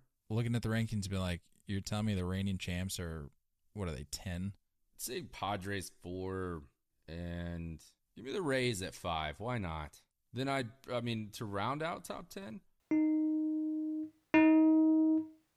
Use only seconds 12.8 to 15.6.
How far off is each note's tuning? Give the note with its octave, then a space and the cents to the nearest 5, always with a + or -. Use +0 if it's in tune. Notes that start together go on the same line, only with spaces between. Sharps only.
D#4 -5
D#4 +25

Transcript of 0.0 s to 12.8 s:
looking at the rankings, and be like, "You're telling me the reigning champs are what are they ten? Say Padres four and give me the Rays at five. Why not? Then I, I mean, to round out top ten,